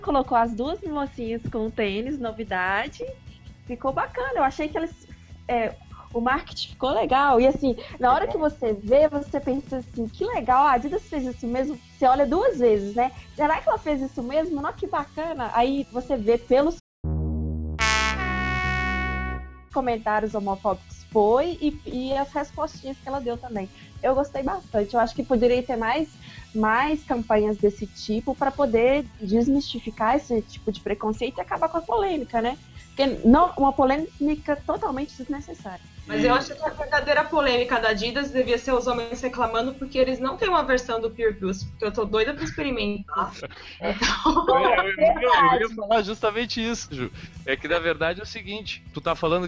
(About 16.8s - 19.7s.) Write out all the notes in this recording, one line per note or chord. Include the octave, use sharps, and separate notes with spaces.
D#2
C2 A3
F#4
C2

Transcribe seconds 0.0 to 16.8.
colocou as duas mocinhas com o tênis, novidade. Ficou bacana. Eu achei que eles é, o marketing ficou legal. E assim, na hora que você vê, você pensa assim, que legal, a Adidas fez isso mesmo. Você olha duas vezes, né? Será que ela fez isso mesmo? Não, que bacana. Aí você vê pelos